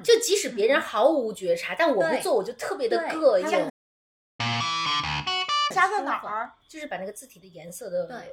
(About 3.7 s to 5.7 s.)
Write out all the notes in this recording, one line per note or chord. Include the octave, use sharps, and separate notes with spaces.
A#2
E3
D3
D2
F#4
D5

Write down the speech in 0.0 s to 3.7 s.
就即使别人毫无觉察，但我不做，我就特别的膈应。